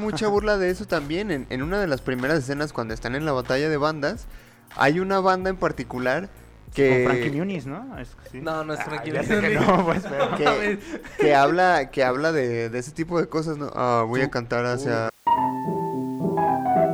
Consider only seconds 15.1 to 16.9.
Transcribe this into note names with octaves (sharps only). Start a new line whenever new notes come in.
A#5
C3 A5
E3 G3
C3
E3 G3
G#5
C3 G5
F#5
E3 G3 E5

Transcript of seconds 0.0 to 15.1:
mucha burla de eso también. En, en una de las primeras escenas cuando están en la batalla de bandas, hay una banda en particular que, Con Frankie Muniz, ¿no? Es- sí. No, no es Ah, Frankie que Muniz. no, pues, pero... que, que habla, que habla de, de ese tipo de cosas. ¿no? Ah, voy a cantar hacia